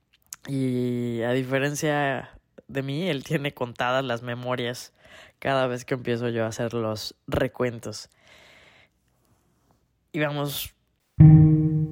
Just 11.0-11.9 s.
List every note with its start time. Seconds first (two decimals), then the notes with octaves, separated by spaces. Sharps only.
11.20 D#3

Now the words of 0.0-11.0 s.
y a diferencia de mí, él tiene contadas las memorias cada vez que empiezo yo a hacer los recuentos. Íbamos